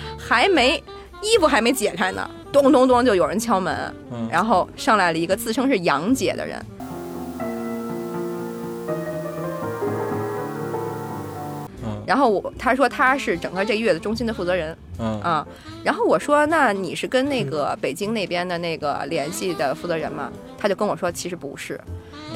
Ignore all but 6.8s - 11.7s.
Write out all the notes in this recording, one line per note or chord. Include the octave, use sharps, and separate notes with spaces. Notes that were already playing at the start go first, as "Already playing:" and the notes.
Already playing: E2 C3 E5 F5
F3
E2
A#2 E5
A#2
F3
F3
A#2
F3
E3 D#5
D#5
E3
D5
E3
C5
A2 A#4
G#4
A2
A4
A2
D3 B4
A#4
F3
A4
D3
A#4
G2
D3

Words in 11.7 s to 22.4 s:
嗯。然后我他说他是整个这个月子中心的负责人。嗯。啊，然后我说那你是跟那个北京那边的那个联系的负责人吗？他就跟我说其实不是，